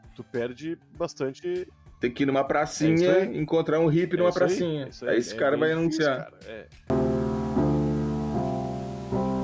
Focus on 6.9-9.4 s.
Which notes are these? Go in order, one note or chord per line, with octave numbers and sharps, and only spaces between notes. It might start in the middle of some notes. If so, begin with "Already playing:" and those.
Already playing: D2 C3 F3 C4
D2 D3 F3
C3 G3 F4
C2 C3 G3 C4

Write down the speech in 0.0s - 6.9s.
Tu perde bastante. Tem que ir numa É pracinha, aí. encontrar um hippie é numa aí, pracinha. é isso aí, esse é cara vai difícil, anunciar. cara, é.